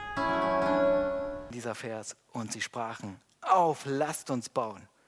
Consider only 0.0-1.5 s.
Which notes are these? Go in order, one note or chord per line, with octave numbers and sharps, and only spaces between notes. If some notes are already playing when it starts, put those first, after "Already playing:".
Already playing: G#4
C#4 E4
F#3 A3
C#4
C#4 D4